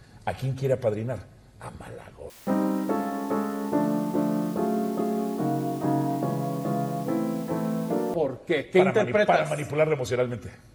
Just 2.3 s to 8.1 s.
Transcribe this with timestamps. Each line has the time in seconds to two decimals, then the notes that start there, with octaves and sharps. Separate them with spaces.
2.47 G3 C4 D#4
2.88 G#3 C#4 F4 A4
3.30 G#3 C#4 F4 A4
3.72 D3 F3 A3 D4
4.14 D3 F3 A3 D4
4.56 F#3 A3 C#4 F4 G#4
4.97 F#3 A3 C#4 F4 G#4
5.38 C#3 F#3 A#3 D#4 F#4
5.80 C#3 F#3 A#3 D#4 F#4
6.22 C#3 E3 G#3 C#4 F4
6.64 C#3 E3 G#3 C#4 F4
7.06 E3 A3 C4 E4
7.48 E3 A3 C4 E4
7.90 F#3 A#3 D4 F4 A4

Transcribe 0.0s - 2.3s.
¿A quién quiere apadrinar? a Malagón.